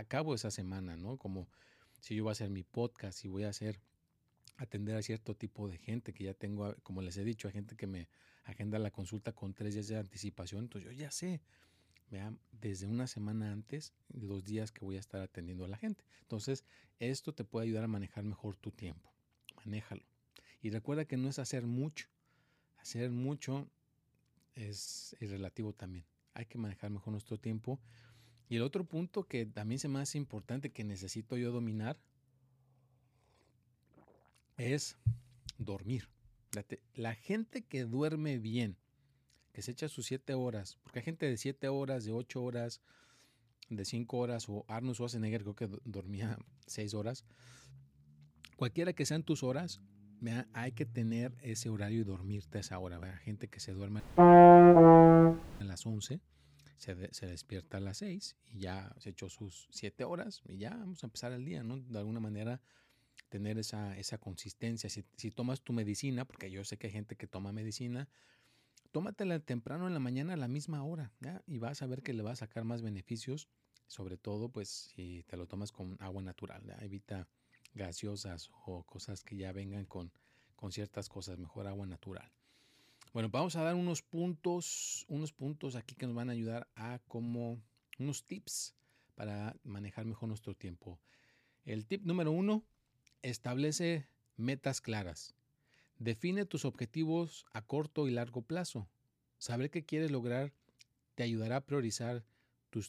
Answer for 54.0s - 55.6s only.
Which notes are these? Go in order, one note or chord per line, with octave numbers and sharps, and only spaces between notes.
F3
E3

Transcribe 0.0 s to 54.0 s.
cabo esa semana, ¿no? Como si yo voy a hacer mi podcast y voy a hacer atender a cierto tipo de gente que ya tengo, como les he dicho, a gente que me agenda la consulta con tres días de anticipación, entonces yo ya sé, vean, desde una semana antes los días que voy a estar atendiendo a la gente. Entonces, esto te puede ayudar a manejar mejor tu tiempo. Manéjalo. Y recuerda que no es hacer mucho. Hacer mucho es, relativo también hay que manejar mejor nuestro tiempo. Y el otro punto que también se me hace importante que necesito yo dominar es dormir. La gente que duerme bien, que se echa sus siete horas, porque hay gente de siete horas, de ocho horas, de cinco horas, o Arnold Schwarzenegger creo que dormía seis horas. Cualquiera que sean tus horas, hay que tener ese horario y dormirte a esa hora. Hay gente que se duerme